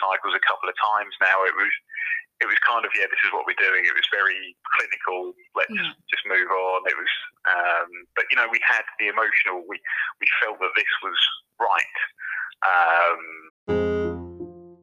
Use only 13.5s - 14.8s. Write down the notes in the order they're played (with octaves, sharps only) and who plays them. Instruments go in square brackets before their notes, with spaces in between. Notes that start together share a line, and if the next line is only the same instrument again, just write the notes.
[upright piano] F2 [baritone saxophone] G#3
[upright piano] F3
F3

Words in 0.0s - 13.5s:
cycles a couple of times now, it was it was kind of yeah, this is what we're doing. It was very clinical. Let's Yeah. just move on. It was, um, but you know, we had the emotional. We we felt that this was right. Um,